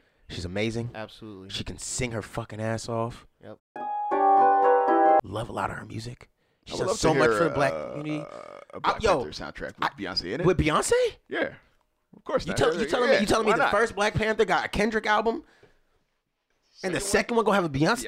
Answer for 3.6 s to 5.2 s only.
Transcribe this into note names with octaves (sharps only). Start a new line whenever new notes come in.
G#5 D#6
D4 G4 C#5 D5
B4 D5 C6
B4 C#5 E5 A#5
D#4 E4 G4 D#5
G#4 C5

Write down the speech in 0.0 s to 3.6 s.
She's amazing. Absolutely. She can sing her fucking ass off. Yep.